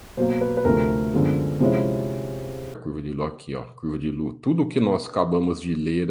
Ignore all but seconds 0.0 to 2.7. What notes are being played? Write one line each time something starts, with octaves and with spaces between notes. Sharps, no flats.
B2 F#3 A#3 C5
B4
B4
D2 C3 F3 A3 A#4
F#2 D3 F3 G#3 B3
C3 F3 G#3 C#4 E4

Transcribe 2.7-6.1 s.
a curva de Lu aqui, ó. Curva de Lu. Tudo que nós acabamos de ler